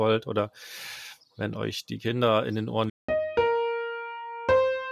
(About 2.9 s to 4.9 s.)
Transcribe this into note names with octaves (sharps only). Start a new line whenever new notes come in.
D#5
A#4
C5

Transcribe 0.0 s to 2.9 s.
wollt oder wenn euch die Kinder in den Ohren